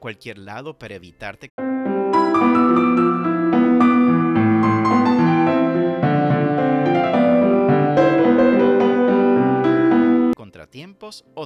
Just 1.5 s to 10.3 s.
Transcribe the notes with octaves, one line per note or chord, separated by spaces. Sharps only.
C4
G3
E4 B5
D6
B3
E6
F3
D6
F3 E6
E4
B3
B3 D6
E3
A2
A2 C6
C6
B3
A5
E3
G5
C4 E5
F3
D3
D3
C4
F3 G5
F5
E5
B3 D5
G3
D3
E4 C5
B4
B3
C5
G3
B4
B3 B4
G3
C3
E4
B3